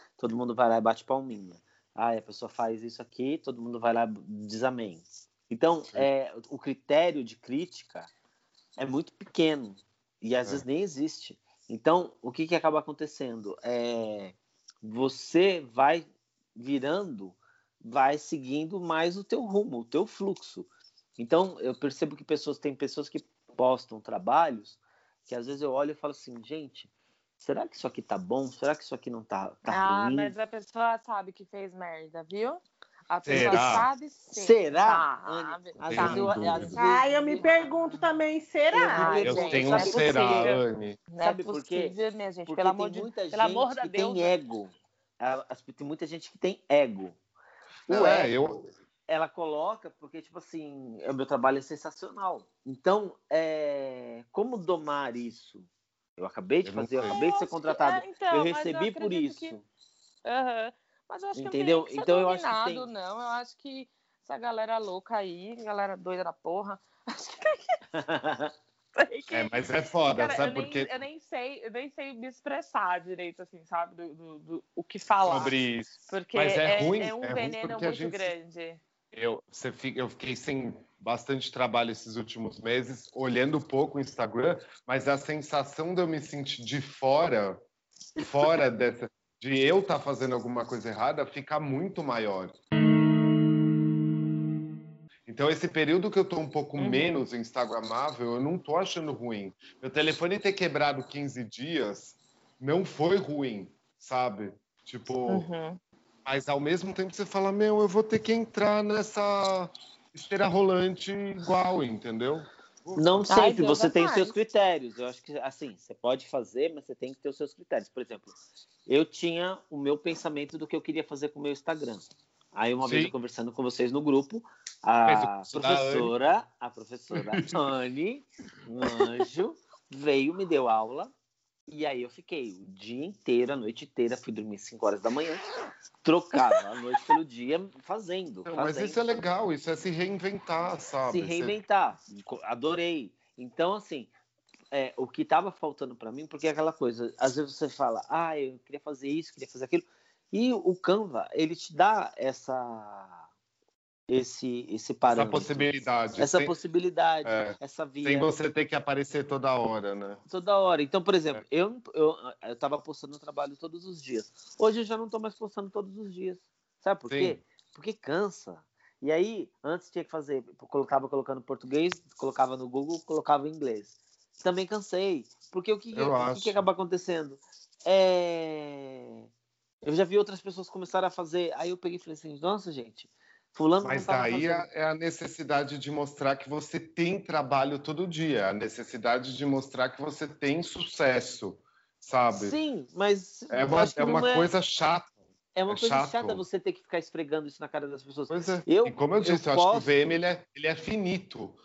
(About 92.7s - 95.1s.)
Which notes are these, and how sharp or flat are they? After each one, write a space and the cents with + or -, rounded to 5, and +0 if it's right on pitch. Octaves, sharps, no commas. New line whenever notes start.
D#3 +0 A3 +0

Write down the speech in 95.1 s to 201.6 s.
Então, esse período que eu tô um pouco Uhum. menos instagramável, eu não tô achando ruim. Meu telefone ter quebrado 15 dias não foi ruim, sabe? Tipo, Uhum. mas ao mesmo tempo você fala, meu, eu vou ter que entrar nessa esteira rolante igual, entendeu? Não Ai, sempre, Deus você é tem os seus critérios. Eu acho que, assim, você pode fazer, mas você tem que ter os seus critérios. Por exemplo, eu tinha o meu pensamento do que eu queria fazer com o meu Instagram. Aí, uma vez Sim. eu conversando com vocês no grupo, a professora, a professora Anne, um anjo, veio, me deu aula, e aí eu fiquei o dia inteiro, a noite inteira, fui dormir 5 horas da manhã, trocava a noite pelo dia fazendo. Não, mas fazendo isso é legal, isso é se reinventar, sabe? se reinventar. Adorei. Então, assim, é, o que estava faltando para mim, porque é aquela coisa, às vezes você fala, ah, eu queria fazer isso, queria fazer aquilo, e o Canva, ele te dá essa esse esse Essa parâmetro, possibilidade. essa sem, possibilidade, é, essa via sem você ter que aparecer toda hora, né? toda hora. Então, por exemplo, É. eu eu eu tava postando trabalho todos os dias. Hoje eu já não tô mais postando todos os dias. Sabe por Sim. quê? Porque cansa. E aí, antes tinha que fazer, colocava colocando português, colocava no Google, colocava em inglês. Também cansei. Porque o que, o que, que acaba acontecendo? É... Eu já vi outras pessoas começarem a fazer. Aí eu peguei e falei assim, nossa, gente, fulano Mas daí fazendo. é é a necessidade de mostrar que você tem trabalho todo dia, a necessidade de mostrar que você tem sucesso, sabe? Sim, mas É eu uma, é uma é, coisa chata. É uma é coisa chato. chata você ter que ficar esfregando isso na cara das pessoas. É. Eu- e como eu eu disse, eu, acho que o posso- VM ele é, ele é finito.